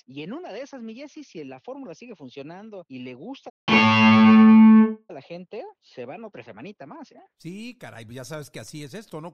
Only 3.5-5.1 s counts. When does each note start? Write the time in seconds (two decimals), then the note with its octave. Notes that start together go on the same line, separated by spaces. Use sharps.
3.69 A3 C#5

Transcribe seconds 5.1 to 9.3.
a la gente, se van otra semanita más, ¿eh? Sí, caray, ya sabes que así es esto, ¿no?